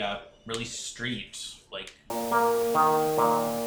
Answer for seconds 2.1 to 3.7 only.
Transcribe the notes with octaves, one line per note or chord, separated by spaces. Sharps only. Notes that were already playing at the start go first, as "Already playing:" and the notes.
Already playing: A#2
A#3
D#3
A#2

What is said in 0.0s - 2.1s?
uh, really street, like